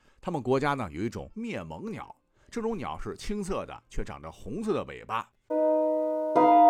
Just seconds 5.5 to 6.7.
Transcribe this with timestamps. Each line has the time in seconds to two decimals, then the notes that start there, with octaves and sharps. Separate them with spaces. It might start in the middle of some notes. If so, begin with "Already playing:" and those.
Already playing: D#4 B4 D#5
6.36 D#4 B4 F5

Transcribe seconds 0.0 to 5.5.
他们国家呢有一种灭蒙鸟，这种鸟是青色的，却长着红色的尾巴。